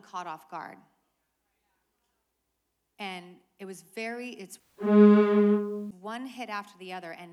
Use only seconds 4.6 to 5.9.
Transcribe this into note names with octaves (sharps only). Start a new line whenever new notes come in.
G#3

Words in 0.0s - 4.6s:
caught off guard and it was very it's